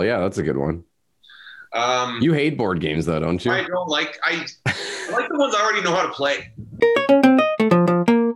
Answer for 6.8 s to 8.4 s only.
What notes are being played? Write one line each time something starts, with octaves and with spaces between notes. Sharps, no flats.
A#4
C#5
C#4
C4
D#5
A3
F3
F3
A#3